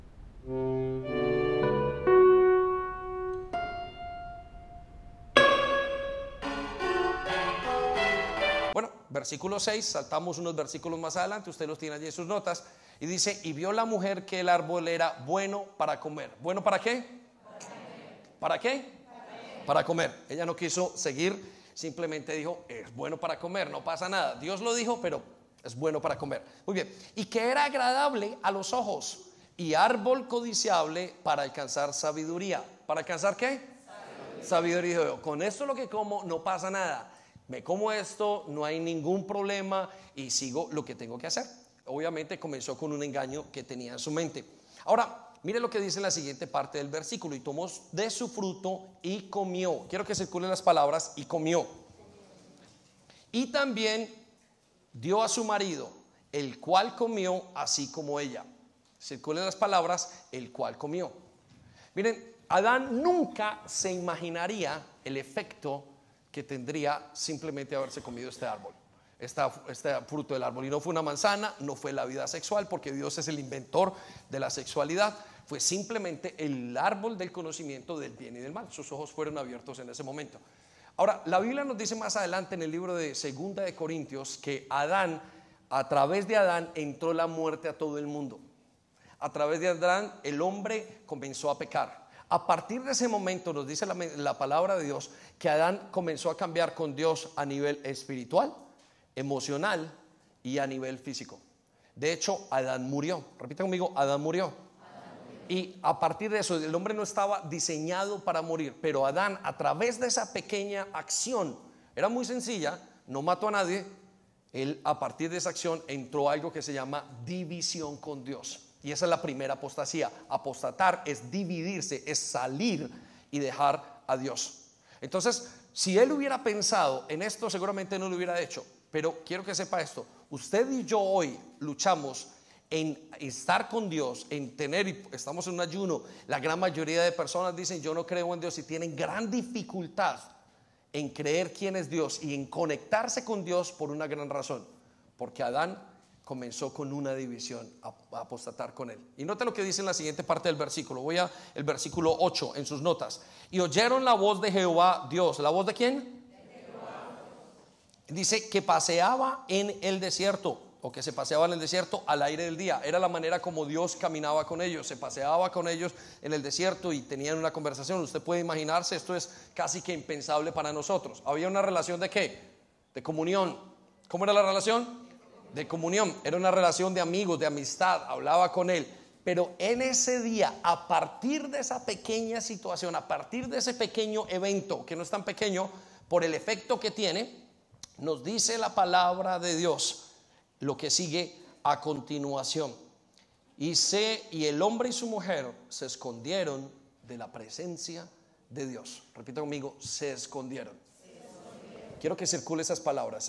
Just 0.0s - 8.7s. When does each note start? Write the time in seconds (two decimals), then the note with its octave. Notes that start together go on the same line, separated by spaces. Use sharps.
0.42 C3
1.04 B2 D3 D5
1.61 C#2 B4
2.07 F#4
3.53 F5
5.37 C#5
6.42 G#3 C#4
6.80 F4 F#4 A4
7.26 F3 A3 C#5
7.63 B3 G#4
7.94 A2 G3 E5
8.37 G#2 D5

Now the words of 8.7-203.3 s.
Bueno, versículo 6, saltamos unos versículos más adelante, usted los tiene allí en sus notas. Y dice, y vio la mujer que el árbol era bueno para comer. ¿Bueno para qué? ¿Para qué? Para comer. Ella no quiso seguir, simplemente dijo, es bueno para comer, no pasa nada. Dios lo dijo, pero es bueno para comer. Muy bien. Y que era agradable a los ojos y árbol codiciable para alcanzar sabiduría. ¿Para alcanzar qué? Sabiduría. sabiduría. Con esto lo que como no pasa nada. Me como esto, no hay ningún problema y sigo lo que tengo que hacer obviamente comenzó con un engaño que tenía en su mente. Ahora, mire lo que dice en la siguiente parte del versículo, y tomó de su fruto y comió. Quiero que circulen las palabras, y comió. Y también dio a su marido, el cual comió así como ella. Circulen las palabras, el cual comió. Miren, Adán nunca se imaginaría el efecto que tendría simplemente haberse comido este árbol este fruto del árbol. Y no fue una manzana, no fue la vida sexual, porque Dios es el inventor de la sexualidad. Fue simplemente el árbol del conocimiento del bien y del mal. Sus ojos fueron abiertos en ese momento. Ahora, la Biblia nos dice más adelante en el libro de Segunda de Corintios que Adán, a través de Adán, entró la muerte a todo el mundo. A través de Adán, el hombre comenzó a pecar. A partir de ese momento nos dice la, la palabra de Dios que Adán comenzó a cambiar con Dios a nivel espiritual, emocional y a nivel físico. De hecho, Adán murió. Repita conmigo, Adán murió. Y a partir de eso, el hombre no estaba diseñado para morir, pero Adán, a través de esa pequeña acción, era muy sencilla, no mató a nadie, él a partir de esa acción entró algo que se llama división con Dios. Y esa es la primera apostasía. Apostatar es dividirse, es salir y dejar a Dios. Entonces, si él hubiera pensado en esto, seguramente no lo hubiera hecho. Pero quiero que sepa esto, usted y yo hoy luchamos en estar con Dios, en tener, estamos en un ayuno, la gran mayoría de personas dicen yo no creo en Dios y tienen gran dificultad en creer quién es Dios y en conectarse con Dios por una gran razón, porque Adán comenzó con una división a, apostatar con él. Y note lo que dice en la siguiente parte del versículo. Voy a el versículo 8 en sus notas. Y oyeron la voz de Jehová Dios. ¿La voz de quién? dice que paseaba en el desierto. o que se paseaba en el desierto al aire del día. Era la manera como Dios caminaba con ellos, se paseaba con ellos en el desierto y tenían una conversación. Usted puede imaginarse, esto es casi que impensable para nosotros. Había una relación de qué? De comunión. ¿Cómo era la relación? De comunión. Era una relación de amigos, de amistad. Hablaba con él. Pero en ese día, a partir de esa pequeña situación, a partir de ese pequeño evento, que no es tan pequeño, por el efecto que tiene, nos dice la palabra de Dios lo que sigue a continuación. Y, se, y el hombre y su mujer se escondieron de la presencia de Dios. Repita conmigo, se escondieron. Quiero que circule esas palabras.